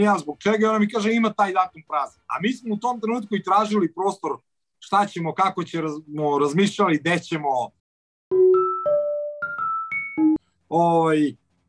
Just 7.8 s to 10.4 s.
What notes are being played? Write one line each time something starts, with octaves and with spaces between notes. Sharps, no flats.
F#4
E6
D5
F6
E6
C#7
D#4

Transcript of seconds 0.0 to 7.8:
ja zbog čega, i ona mi kaže ima taj datum prazan. A mi smo u tom trenutku i tražili prostor šta ćemo, kako ćemo, razmišljali, gde ćemo,